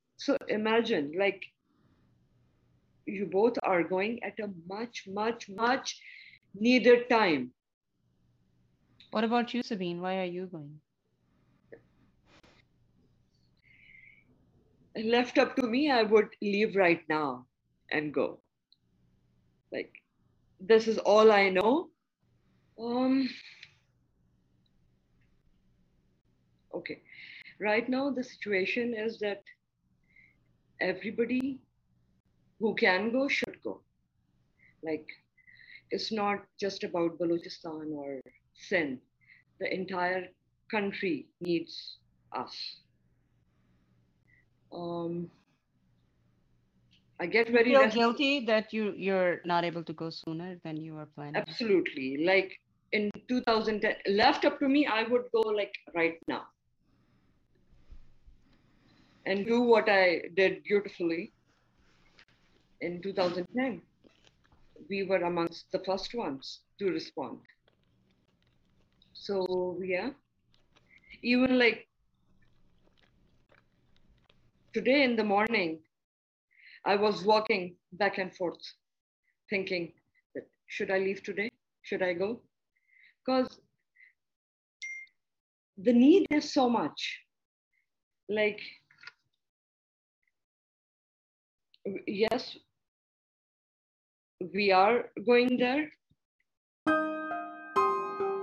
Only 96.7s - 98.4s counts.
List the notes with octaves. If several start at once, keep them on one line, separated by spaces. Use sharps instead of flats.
D#4 D#6 G6
F5
G4 C6 D#6
G4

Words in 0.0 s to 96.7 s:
So imagine, like, you both are going at a much, much, much needed time. What about you, Sabyn? Why are you going? Left up to me, I would leave right now and go. Like, this is all I know. Um, okay. Right now, the situation is that everybody who can go should go. Like, it's not just about Balochistan or Sindh. The entire country needs us. Um, I get very feel guilty that you you're not able to go sooner than you were planning? Absolutely. Like in 2010, left up to me, I would go like right now and do what I did beautifully in 2010. We were amongst the first ones to respond. So, yeah, even like today in the morning, I was walking back and forth thinking that should I leave today? Should I go? Because the need is so much. Like, yes, we are going there,